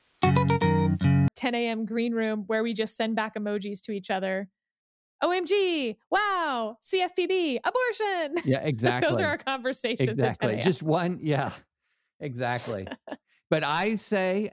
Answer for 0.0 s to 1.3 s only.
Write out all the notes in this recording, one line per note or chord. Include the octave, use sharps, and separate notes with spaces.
F#2 C#3 F#4
B4
A#4
F#2 D#3 A#4
F#2 C#3